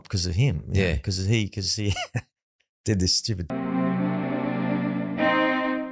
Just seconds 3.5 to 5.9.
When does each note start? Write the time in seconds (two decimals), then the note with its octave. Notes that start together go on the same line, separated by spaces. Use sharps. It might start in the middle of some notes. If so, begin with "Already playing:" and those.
Already playing: C3 F#3 A#3
3.72 C4
4.01 A#3 D4
5.19 C4 D#4